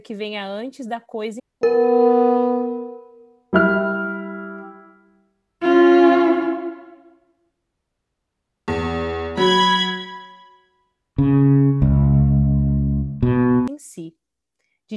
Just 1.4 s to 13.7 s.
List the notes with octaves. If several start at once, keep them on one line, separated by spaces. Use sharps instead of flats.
B3 A#4
G3 E4 F6
C#4 F4
E2
F#3 B5 G#6
C#3
C#2
B2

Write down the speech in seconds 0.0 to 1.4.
que venha antes da coisa